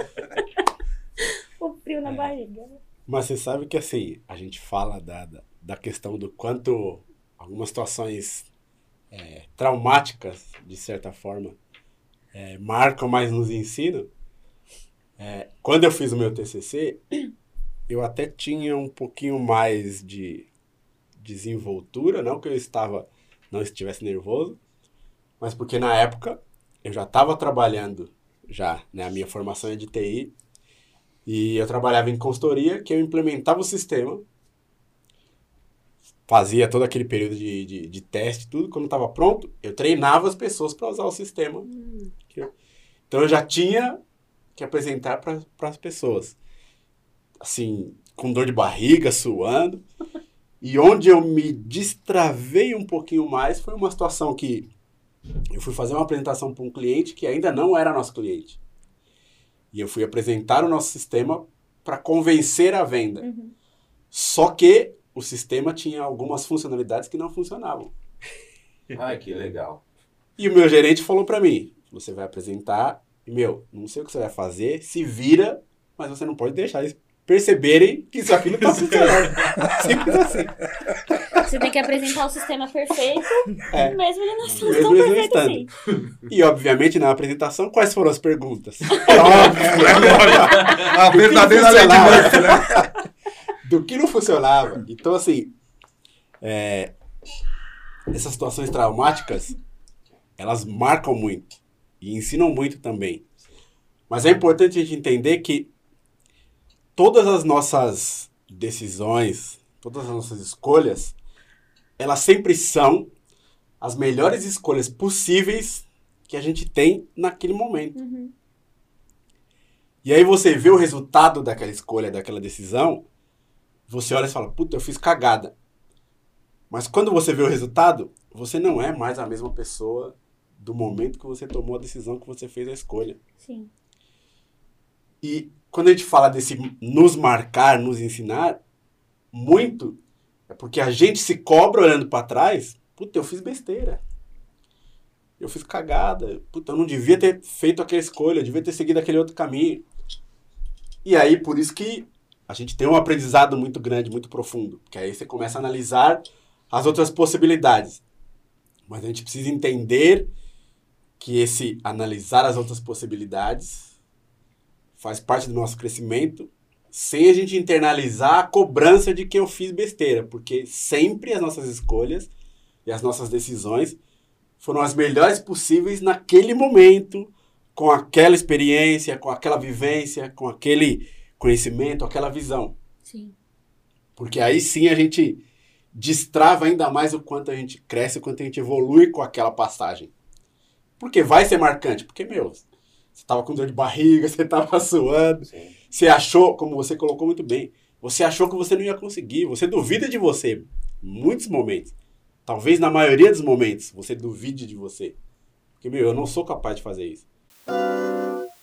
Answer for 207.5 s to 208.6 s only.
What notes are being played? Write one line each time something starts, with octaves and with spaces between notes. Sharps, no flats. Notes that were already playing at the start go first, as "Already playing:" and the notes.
G3 C4 D4 F#4 B4 F5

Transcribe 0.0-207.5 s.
o frio na É. barriga. Mas você sabe que assim, a gente fala da, da, da questão do quanto algumas situações é, traumáticas, de certa forma, é, marcam mais nos ensinam. É, quando eu fiz o meu TCC, eu até tinha um pouquinho mais de desenvoltura, não que eu estava, não estivesse nervoso, mas porque na época eu já estava trabalhando já, né, a minha formação é de TI, e eu trabalhava em consultoria, que eu implementava o sistema, fazia todo aquele período de, de, de teste, tudo. Quando estava pronto, eu treinava as pessoas para usar o sistema. Eu- Então eu já tinha que apresentar para as pessoas. Assim, com dor de barriga, suando. E onde eu me destravei um pouquinho mais foi uma situação que eu fui fazer uma apresentação para um cliente que ainda não era nosso cliente. E eu fui apresentar o nosso sistema para convencer a venda. Uhum. Só que o sistema tinha algumas funcionalidades que não funcionavam. Ai, que legal. E o meu gerente falou para mim: você vai apresentar, e meu, não sei o que você vai fazer, se vira, mas você não pode deixar eles perceberem que isso aqui não tá funcionando. Simples assim. Você tem que apresentar o sistema perfeito, É. mesmo ele não estando Mesmo tão perfeito estando. assim. E obviamente na apresentação, quais foram as perguntas? A verdadeira lei de. Murphy, né? do que não funcionava. Então, assim, é, essas situações traumáticas, elas marcam muito e ensinam muito também. Mas é importante a gente entender que todas as nossas decisões, todas as nossas escolhas, elas sempre são as melhores escolhas possíveis que a gente tem naquele momento. Uhum. E aí você vê o resultado daquela escolha, daquela decisão, você olha e fala, puta, eu fiz cagada. Mas quando você vê o resultado, você não é mais a mesma pessoa do momento que você tomou a decisão, que você fez a escolha. Sim. E quando a gente fala desse nos marcar, nos ensinar, muito é porque a gente se cobra olhando para trás, puta, eu fiz besteira. Eu fiz cagada. Puta, eu não devia ter feito aquela escolha, eu devia ter seguido aquele outro caminho. E aí, por isso que a gente tem um aprendizado muito grande, muito profundo. Porque aí você começa a analisar as outras possibilidades. Mas a gente precisa entender que esse analisar as outras possibilidades faz parte do nosso crescimento, sem a gente internalizar a cobrança de que eu fiz besteira, porque sempre as nossas escolhas e as nossas decisões foram as melhores possíveis naquele momento, com aquela experiência, com aquela vivência, com aquele conhecimento, aquela visão. Sim. Porque aí sim a gente destrava ainda mais o quanto a gente cresce, o quanto a gente evolui com aquela passagem. Porque vai ser marcante. Porque, meu, você tava com dor de barriga, você tava suando, Sim. você achou, como você colocou muito bem, você achou que você não ia conseguir, você duvida de você muitos momentos. Talvez na maioria dos momentos você duvide de você. Porque, meu, eu não sou capaz de fazer isso.